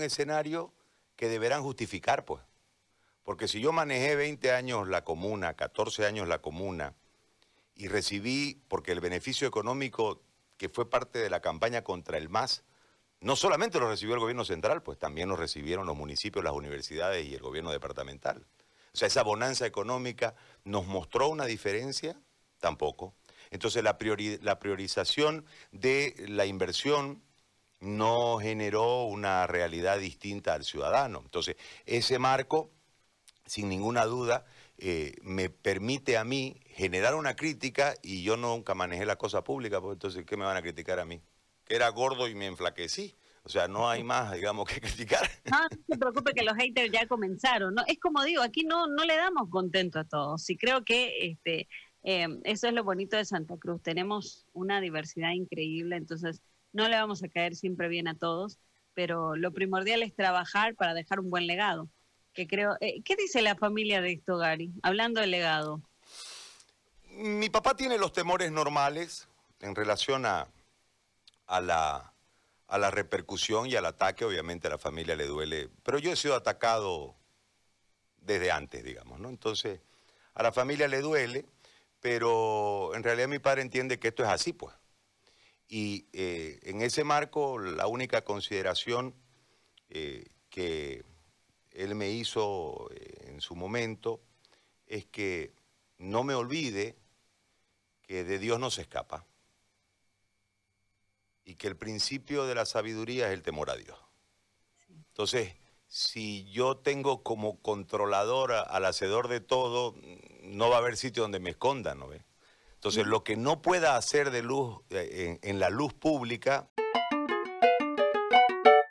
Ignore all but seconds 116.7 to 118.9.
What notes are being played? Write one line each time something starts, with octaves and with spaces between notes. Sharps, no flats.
A4
F5 B5
D4
F4 G#4
F#4
B4 F5
D4
G#4 D5
G#4
B4 F#5 B5
F#4
A4 D5 F#5